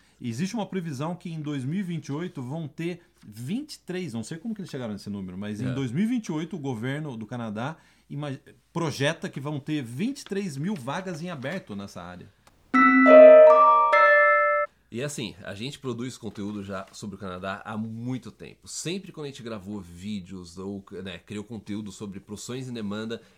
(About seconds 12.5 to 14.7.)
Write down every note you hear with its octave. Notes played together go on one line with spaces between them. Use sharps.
C4 E6 B6
A#4 C#5 D#5 E5
A#5 D6
D5 E6 A6 C7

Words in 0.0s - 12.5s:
Existe uma previsão que em 2028 vão ter 23, não sei como que eles chegaram nesse número, mas em É. 2028 o governo do Canadá projeta que vão ter 23 mil vagas em aberto nessa área.